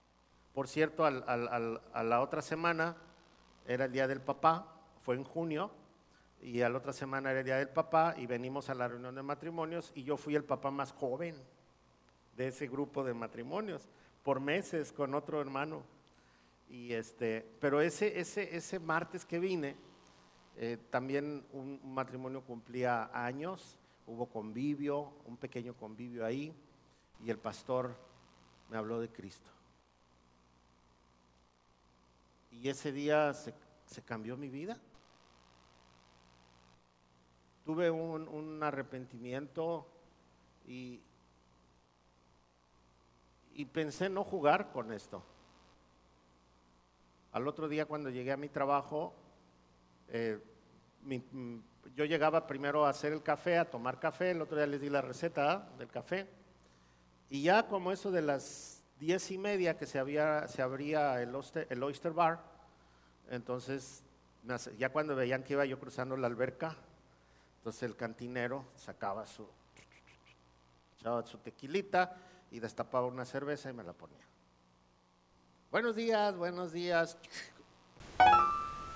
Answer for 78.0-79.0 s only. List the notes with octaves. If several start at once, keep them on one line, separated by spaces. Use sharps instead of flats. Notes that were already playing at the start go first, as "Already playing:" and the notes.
F#5
G#5
E6
D6